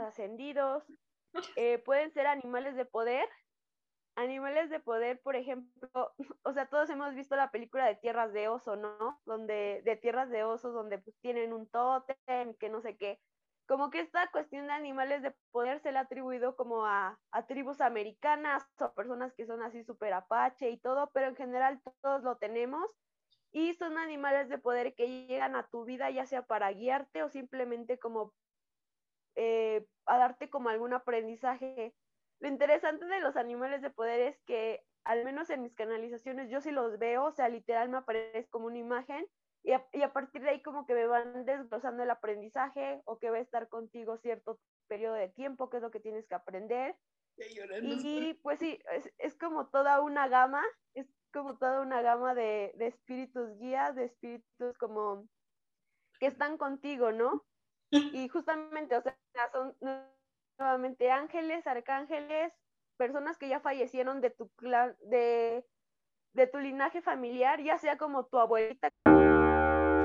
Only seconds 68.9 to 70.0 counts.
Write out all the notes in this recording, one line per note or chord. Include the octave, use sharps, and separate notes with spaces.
D#2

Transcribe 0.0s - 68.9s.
ascendidos, eh, pueden ser animales de poder. Animales de poder, por ejemplo, o sea, todos hemos visto la película de Tierras de Oso, ¿no? Donde, de Tierras de Osos, donde pues tienen un tótem, que no sé qué como que esta cuestión de animales de poder se le ha atribuido como a, tribus americanas o personas que son así súper apache y todo, pero en general todos lo tenemos y son animales de poder que llegan a tu vida ya sea para guiarte o simplemente como eh, a darte como algún aprendizaje. Lo interesante de los animales de poder es que al menos en mis canalizaciones yo sí los veo, o sea, literal me aparece como una imagen y a, partir de ahí como que me van desglosando el aprendizaje o que va a estar contigo cierto periodo de tiempo, que es lo que tienes que aprender. Y pues sí, es, como toda una gama, es como toda una gama de, de espíritus guías, de espíritus como que están contigo, ¿no? Y justamente, o sea, son nuevamente ángeles, arcángeles, personas que ya fallecieron de tu clan, de de tu linaje familiar, ya sea como tu abuelita